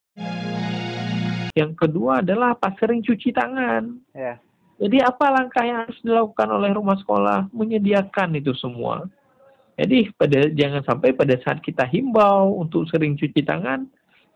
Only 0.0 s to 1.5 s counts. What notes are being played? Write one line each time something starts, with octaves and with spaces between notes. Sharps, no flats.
A#2 F3 G#3 F5 G#5
F#5 A#5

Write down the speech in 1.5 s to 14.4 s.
Yang kedua adalah apa? Sering cuci tangan. Ya. Jadi apa langkah yang harus dilakukan oleh rumah sekolah? Menyediakan itu semua. Jadi pada jangan sampai pada saat kita himbau untuk sering cuci tangan,